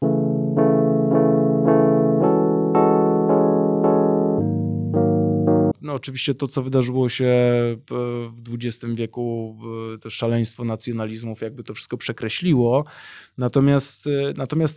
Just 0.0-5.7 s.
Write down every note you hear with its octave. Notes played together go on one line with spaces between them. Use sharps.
C#3 E3 A3
C#3 E3 A3
C#3 E3 A3
C#3 E3 A3
E3 G#3 C#4 F#4 A4
E3 G#3 C#4 F#4 A4
E3 G#3 C#4 F#4 A4
E3 G#3 C#4 F#4 A4
G#2 D#3 F#3 A#3
G#2 D#3 F#3 A#3
D#3 F#3 A#3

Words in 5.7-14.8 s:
no, oczywiście to, co wydarzyło się w XX wieku, to szaleństwo nacjonalizmów, jakby to wszystko przekreśliło. Natomiast, e, natomiast